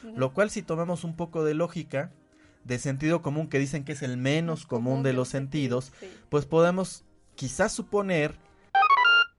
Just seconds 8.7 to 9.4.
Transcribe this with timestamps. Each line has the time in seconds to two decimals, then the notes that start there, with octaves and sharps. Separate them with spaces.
8.75 G5
8.82 D#6
8.90 C#6
8.97 B5
9.05 F6